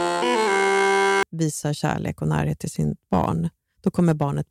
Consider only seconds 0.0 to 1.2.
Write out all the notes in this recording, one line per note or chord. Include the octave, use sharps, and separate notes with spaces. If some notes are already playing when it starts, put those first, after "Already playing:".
Already playing: F3
B3
A3
G3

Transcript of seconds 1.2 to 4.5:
visar kärlek och närhet till sin barn, då kommer barnet